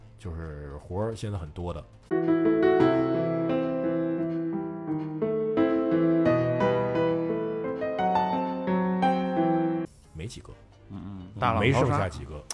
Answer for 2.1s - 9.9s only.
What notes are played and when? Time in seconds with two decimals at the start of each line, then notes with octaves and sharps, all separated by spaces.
2.11 E3 F#4
2.28 E4
2.45 A3 E4
2.63 F#4
2.80 C3 E4
3.14 E3
3.49 C4
3.84 E3
4.18 E3
4.53 G3
4.87 D#3
5.22 A3
5.57 C4 E4
5.91 E3
6.25 B2 D#5
6.60 G3 B4
6.95 E3 B4
7.29 A3
7.64 C4 C5
7.81 D#5
7.99 F#3 F#5
8.15 A5
8.33 C4
8.67 F#3
9.02 C4 G5
9.37 E3